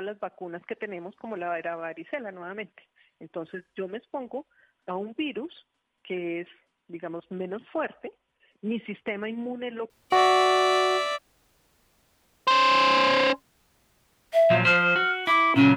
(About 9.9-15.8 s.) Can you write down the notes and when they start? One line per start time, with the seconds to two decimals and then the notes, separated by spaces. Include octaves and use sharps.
10.12 F#4 D5 E5
12.48 C#4 C5
14.34 E5
14.50 A#2 F3 F#3
14.65 F3 C5 F6
14.96 F#4
15.27 E4 D6
15.56 A#2 C#3 F#3 C#4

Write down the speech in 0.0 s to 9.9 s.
las vacunas que tenemos, como la varicela nuevamente. Entonces, yo me expongo a un virus que es, digamos, menos fuerte, mi sistema inmune lo